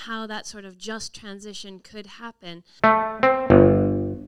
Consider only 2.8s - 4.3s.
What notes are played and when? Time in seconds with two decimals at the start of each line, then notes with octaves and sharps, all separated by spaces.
2.84 A3
3.23 C4
3.50 G1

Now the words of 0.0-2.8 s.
how that sort of just transition could happen.